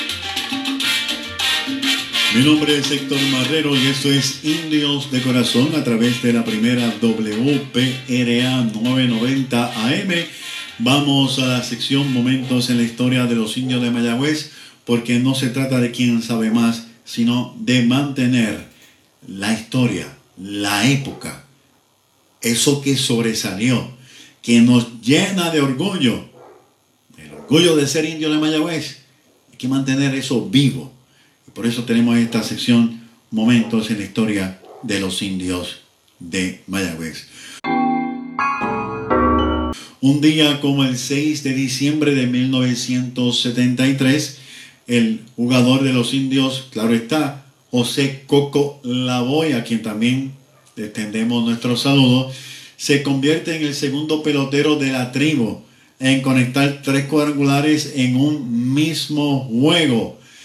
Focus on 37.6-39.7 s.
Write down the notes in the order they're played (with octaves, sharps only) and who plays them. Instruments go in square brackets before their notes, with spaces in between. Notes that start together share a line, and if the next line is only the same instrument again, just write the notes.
[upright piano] E3 G5 C7 [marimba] B3 C#4 G4
[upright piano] C6 C#6 F6 [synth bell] D#6 G#6 D#7
[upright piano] C2 A2 [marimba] G#5 B5 C#6
[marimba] D2 G2 D6 [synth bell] B3 D#4 F#4
[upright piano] B1 F#7 [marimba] F6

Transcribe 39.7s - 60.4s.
Un día como el 6 de diciembre de 1973, el jugador de los indios, claro está, José Coco Lavoy, a quien también extendemos nuestro saludo, se convierte en el segundo pelotero de la tribu en conectar tres cuadrangulares en un mismo juego.